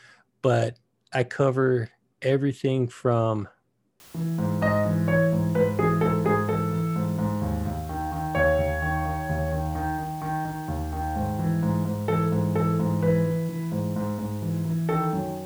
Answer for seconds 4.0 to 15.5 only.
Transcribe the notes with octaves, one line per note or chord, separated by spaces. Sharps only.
E3
G#2
G#2 D#5
E3
E3 C#5
G#2
G#2 B4
E3 G#4
G#2 A4
G#2 G#4
E3 A4
E3
G#2
G#2
D#2
D#2
D#3
D#3
D#2 C#5
D#2
D#3
D#3
D#2
D#3
D#3
D#3
D#3
D#3
D#2
D#3
G#2
E3
G#2
G#2
E3 A4
G#2
E3 A4
G#2
E3 B4
E3
E3
G#2
G#2
G#2
E3
E3
D#3 A4
F#2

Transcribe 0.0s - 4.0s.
but I cover everything from